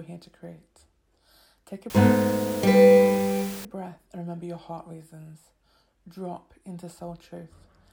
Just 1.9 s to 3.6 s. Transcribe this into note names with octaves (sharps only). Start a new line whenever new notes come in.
G#2 A3 B3
G3 B4